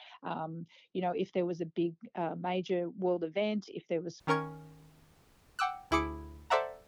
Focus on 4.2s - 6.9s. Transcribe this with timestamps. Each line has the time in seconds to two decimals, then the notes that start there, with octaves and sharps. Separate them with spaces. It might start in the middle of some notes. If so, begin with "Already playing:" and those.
4.27 D#3 C#4 A#4 C#6 G#6
5.59 F#5 G5 D6 E6 F#6
5.91 D2 E4 G#4 D6 C#7 D7
6.50 A4 C5 D5 E5 F#5 A#5